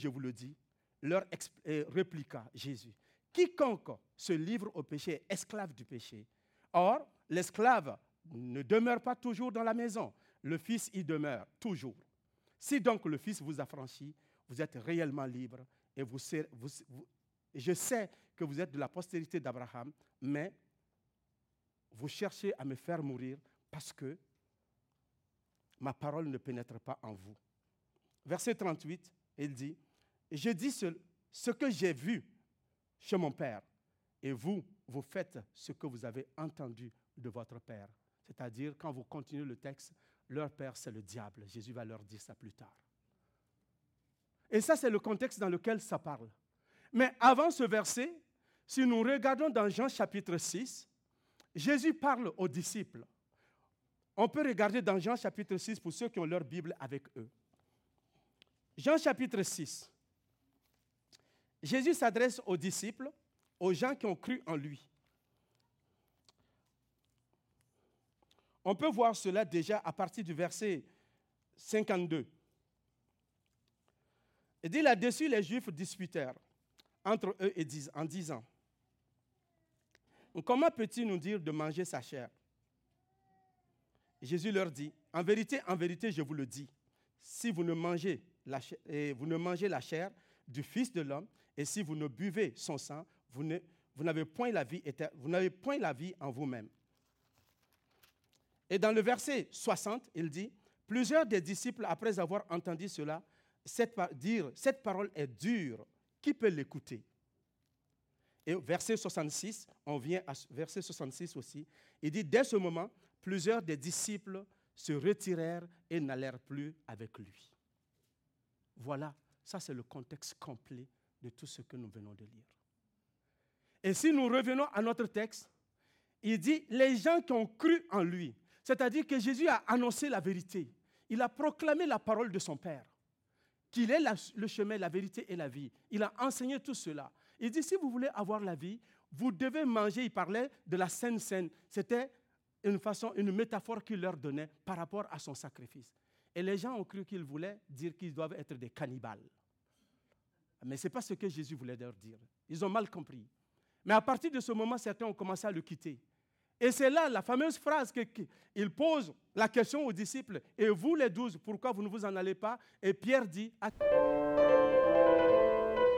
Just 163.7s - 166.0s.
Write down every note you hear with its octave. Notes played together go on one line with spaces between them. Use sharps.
D5
D3 C5
D5
C5
C5
E3 D5
C5
B4
B4
A3 C5
B4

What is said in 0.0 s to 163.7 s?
je vous le dis, leur euh, répliqua Jésus. Quiconque se livre au péché est esclave du péché. Or, l'esclave ne demeure pas toujours dans la maison, le Fils y demeure toujours. Si donc le Fils vous affranchit, vous êtes réellement libre et je sais que vous êtes de la postérité d'Abraham, mais vous cherchez à me faire mourir parce que ma parole ne pénètre pas en vous. Verset 38, il dit, je dis ce que j'ai vu chez mon Père, et vous, vous faites ce que vous avez entendu de votre Père. C'est-à-dire, quand vous continuez le texte, leur père, c'est le diable. Jésus va leur dire ça plus tard. Et ça, c'est le contexte dans lequel ça parle. Mais avant ce verset, si nous regardons dans Jean chapitre 6, Jésus parle aux disciples. On peut regarder dans Jean chapitre 6 pour ceux qui ont leur Bible avec eux. Jean chapitre 6. Jésus s'adresse aux disciples, aux gens qui ont cru en lui. On peut voir cela déjà à partir du verset 52. Et dit là-dessus, les Juifs disputèrent entre eux et en disant, comment peut-il nous dire de manger sa chair? Jésus leur dit, en vérité, en vérité, je vous le dis, si vous ne mangez la chair, du Fils de l'homme, et si vous ne buvez son sang, vous n'avez point la vie en vous-même. Et dans le verset 60, il dit, plusieurs des disciples, après avoir entendu cela, cette, cette parole est dure, qui peut l'écouter? Et verset 66, on vient à verset 66 aussi, il dit, dès ce moment, plusieurs des disciples se retirèrent et n'allèrent plus avec lui. Voilà, ça c'est le contexte complet de tout ce que nous venons de lire. Et si nous revenons à notre texte, il dit, les gens qui ont cru en lui, c'est-à-dire que Jésus a annoncé la vérité, il a proclamé la parole de son Père, qu'il est le chemin, la vérité et la vie. Il a enseigné tout cela. Il dit, si vous voulez avoir la vie, vous devez manger. Il parlait de la Sainte Seine. C'était une façon, une métaphore qu'il leur donnait par rapport à son sacrifice. Et les gens ont cru qu'il voulait dire qu'ils doivent être des cannibales. Mais ce n'est pas ce que Jésus voulait leur dire. Ils ont mal compris. Mais à partir de ce moment, certains ont commencé à le quitter. Et c'est là la fameuse phrase qu'il pose la question aux disciples. Et vous les douze, pourquoi vous ne vous en allez pas? Et Pierre dit, à